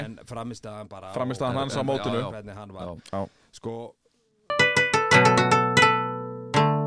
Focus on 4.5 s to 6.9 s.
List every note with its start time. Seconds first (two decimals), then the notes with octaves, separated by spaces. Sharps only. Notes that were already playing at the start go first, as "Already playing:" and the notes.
Already playing: D5
4.59 B4
4.76 B4
4.94 A4
5.11 B2 F#3 A3 B4
5.25 A4
5.37 F#4
5.51 A4
5.77 B4
5.82 A4
6.54 D3 A3